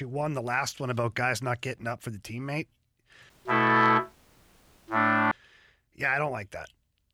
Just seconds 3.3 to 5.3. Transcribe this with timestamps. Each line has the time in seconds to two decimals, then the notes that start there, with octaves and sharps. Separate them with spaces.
3.47 B2 A3 E4 A4
4.90 A2 A3 D4